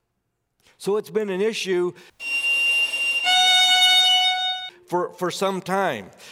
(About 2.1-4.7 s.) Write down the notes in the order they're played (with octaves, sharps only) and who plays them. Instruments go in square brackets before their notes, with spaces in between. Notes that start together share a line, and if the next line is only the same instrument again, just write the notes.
[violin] F7
F#5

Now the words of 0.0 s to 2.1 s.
So it's been an issue